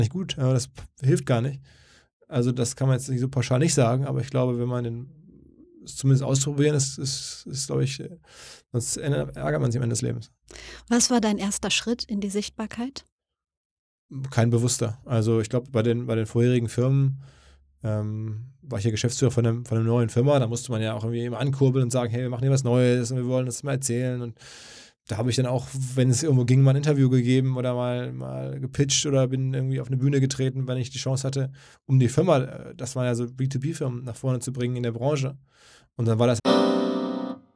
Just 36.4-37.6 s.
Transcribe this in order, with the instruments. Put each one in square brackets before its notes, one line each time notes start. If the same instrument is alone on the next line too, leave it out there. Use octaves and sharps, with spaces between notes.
[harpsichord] C3 F#3 G3 A#3 B3 D4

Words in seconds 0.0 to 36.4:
nicht gut, das hilft gar nicht. Also das kann man jetzt nicht so pauschal nicht sagen, aber ich glaube, wenn man den zumindest auszuprobieren, ist, ist, ist glaube ich, sonst ärgert man sich am Ende des Lebens. Was war dein erster Schritt in die Sichtbarkeit? Kein bewusster. Also ich glaube, bei den, bei den vorherigen Firmen ähm, war ich ja Geschäftsführer von, einem, von einer neuen Firma. Da musste man ja auch irgendwie immer ankurbeln und sagen, hey, wir machen hier was Neues und wir wollen das mal erzählen. Und da habe ich dann auch, wenn es irgendwo ging, mal ein Interview gegeben oder mal, mal gepitcht oder bin irgendwie auf eine Bühne getreten, wenn ich die Chance hatte, um die Firma, äh, das waren ja so B2B-Firmen, nach vorne zu bringen in der Branche. Und dann war das